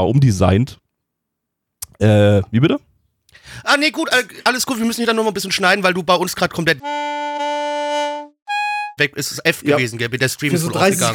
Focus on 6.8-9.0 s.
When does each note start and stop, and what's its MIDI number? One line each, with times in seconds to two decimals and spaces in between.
6.81 7.34 62
7.39 8.25 62
8.49 8.87 80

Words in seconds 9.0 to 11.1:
weg bist. Es ist F Ja. gewesen, gell? Der Stream Für ist so wohl 30 ausgegangen.